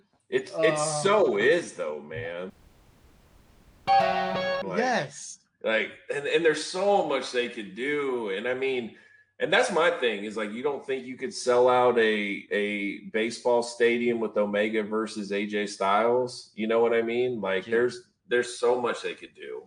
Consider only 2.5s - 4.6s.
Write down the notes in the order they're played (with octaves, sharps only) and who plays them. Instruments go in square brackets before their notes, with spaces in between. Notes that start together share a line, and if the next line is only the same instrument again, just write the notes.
[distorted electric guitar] C#5 [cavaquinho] G5 D#6
[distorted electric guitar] F#3 [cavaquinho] E5 F5
[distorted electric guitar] C#5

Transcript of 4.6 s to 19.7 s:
Like, yes. Like and and there's so much they could do, and I mean and that's my thing is like you don't think you could sell out a a baseball stadium with Omega versus AJ Styles? You know what I mean? Like there's there's so much they could do.